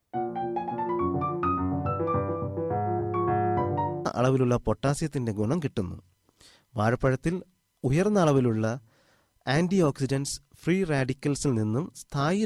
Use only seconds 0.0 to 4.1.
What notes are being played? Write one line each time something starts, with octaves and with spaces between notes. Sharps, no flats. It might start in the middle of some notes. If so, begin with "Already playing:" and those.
A#2 F#5
F3
G5
A#2
F3 G#5
G#5
A#2
A5
F3 B5
F#2 C#6
D3
D6
F3
F#2 D#6
F#2
D3
G2 E6
E3
D6
G2
E3
G2
E3
G#2
F3
G#2
F3 C#6
G#2
F3
G2 B5
D3
A#5
F3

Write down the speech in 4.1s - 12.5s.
അളവിലുള്ള പൊട്ടാസ്യത്തിന്റെ ഗുണം കിട്ടുന്നു. വാഴപ്പഴത്തിൽ ഉയർന്ന അളവിലുള്ള ആന്റി ഓക്സിഡൻസ് ഫ്രീ റാഡിക്കൽസിൽ നിന്നും സ്ഥായി